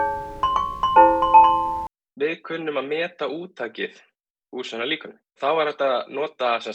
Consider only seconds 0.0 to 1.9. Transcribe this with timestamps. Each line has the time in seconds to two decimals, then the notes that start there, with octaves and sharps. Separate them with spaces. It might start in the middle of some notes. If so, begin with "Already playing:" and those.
Already playing: D#4 G#4 C#5
0.43 C6
0.56 C#6
0.83 C6
0.96 E4 G#4 C5 A5
1.22 C6
1.34 A5
1.44 C6